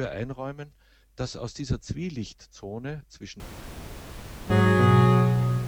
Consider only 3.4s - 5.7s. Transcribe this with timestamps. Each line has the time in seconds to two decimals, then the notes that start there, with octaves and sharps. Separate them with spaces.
4.50 G#2 F#3 G#4
4.79 B2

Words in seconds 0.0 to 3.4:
wir einräumen, dass aus dieser Zwielichtzone zwischen